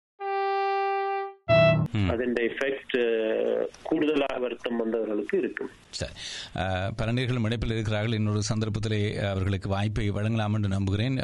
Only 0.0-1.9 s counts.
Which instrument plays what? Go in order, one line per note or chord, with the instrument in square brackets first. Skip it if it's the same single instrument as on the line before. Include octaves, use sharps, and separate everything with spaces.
[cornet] G4
[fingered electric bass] A#2 D#3 F#3 [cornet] E5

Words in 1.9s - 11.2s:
அதன் எஃபெக்ட் கூடுதலாக வருத்தம் வந்தவர்களுக்கு இருக்கும். சரி. அஹ், பல நேர்களும் இணைப்பில் இருக்கிறார்கள். இன்னொரு சந்தர்ப்பத்திலே அவர்களுக்கு வாய்ப்பை வழங்கலாம் என்று நம்புகிறேன்.